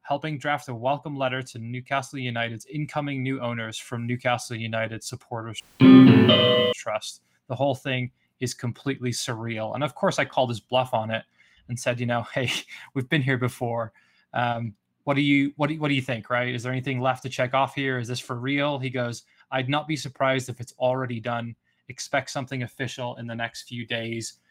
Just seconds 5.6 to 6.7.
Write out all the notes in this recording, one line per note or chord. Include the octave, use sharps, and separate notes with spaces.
C3 F3 G3
G#2 B2 A3
B4 C5 D5 D#5